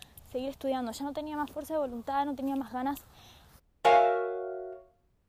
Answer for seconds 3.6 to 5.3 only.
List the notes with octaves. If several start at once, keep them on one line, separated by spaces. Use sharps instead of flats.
F#4 A#4 C#5 E5 F5 G#5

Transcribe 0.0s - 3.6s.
seguir estudiando. Ya no tenía más fuerza de voluntad, no tenía más ganas